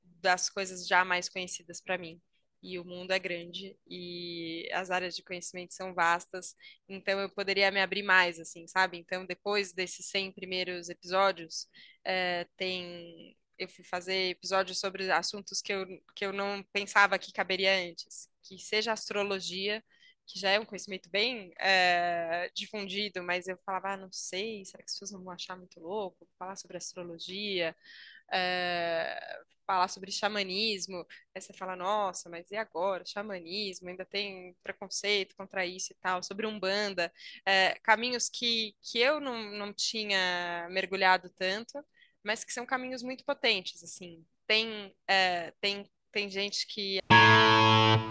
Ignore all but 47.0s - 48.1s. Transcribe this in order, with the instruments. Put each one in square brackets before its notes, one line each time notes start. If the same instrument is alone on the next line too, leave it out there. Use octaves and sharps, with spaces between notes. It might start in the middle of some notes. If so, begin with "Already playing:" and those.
[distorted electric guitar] A2 [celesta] A#5 G#6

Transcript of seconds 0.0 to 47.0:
das coisas já mais conhecidas para mim e o mundo é grande e as áreas de conhecimento são vastas, então eu poderia me abrir mais, assim, sabe? Então, depois desses 100 primeiros episódios, é, tem eu fui fazer episódios sobre assuntos que eu, que eu não pensava que caberia antes, que seja astrologia, que já é um conhecimento bem é, difundido, mas eu falava, ah, não sei, será que as pessoas não vão achar muito louco falar sobre astrologia? É, falar sobre xamanismo, aí você fala, nossa, mas e agora? Xamanismo, ainda tem preconceito contra isso e tal, sobre Umbanda, é, caminhos que, que eu não, não tinha mergulhado tanto, mas que são caminhos muito potentes, assim. Tem, tem tem gente que